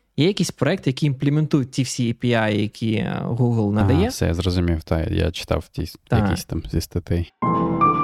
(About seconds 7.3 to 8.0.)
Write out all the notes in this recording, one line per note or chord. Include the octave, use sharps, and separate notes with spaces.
F1 F2 E3 G3 C6
D3 D6